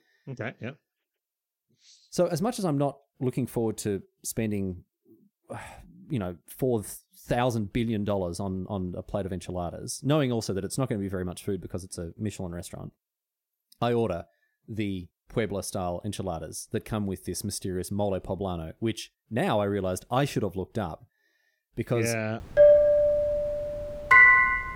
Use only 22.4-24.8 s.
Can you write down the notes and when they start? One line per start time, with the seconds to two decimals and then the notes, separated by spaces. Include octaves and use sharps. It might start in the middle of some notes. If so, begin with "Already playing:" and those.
22.57 D5
24.11 C6 F#6 B6 C7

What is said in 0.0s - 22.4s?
Okay. Yeah. So as much as I'm not looking forward to spending, you know, four thousand billion dollars on on a plate of enchiladas, knowing also that it's not going to be very much food because it's a Michelin restaurant, I order the Puebla style enchiladas that come with this mysterious mole poblano, which now I realized I should have looked up because yeah.